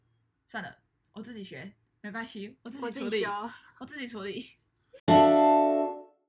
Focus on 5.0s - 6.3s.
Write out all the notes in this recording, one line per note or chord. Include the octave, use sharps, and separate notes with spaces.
D4 F#4 A4 E5 F5